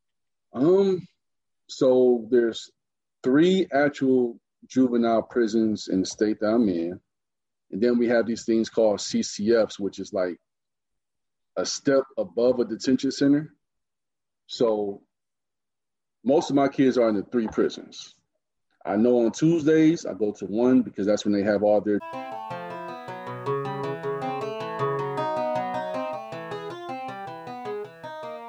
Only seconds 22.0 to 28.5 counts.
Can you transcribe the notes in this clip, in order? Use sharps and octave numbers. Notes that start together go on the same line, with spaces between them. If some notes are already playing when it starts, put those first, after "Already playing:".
Already playing: E4
C4
A3
F3
E4
B3
F#3
B2
C#3
G3
E3
C#3
C4
A3
E3
C#3
F#3
D#4
B3
F#3
D#4
C4
A3
E3
G#4
F4
C4
G3
E3
B3
G#3
E3
D#4
A#3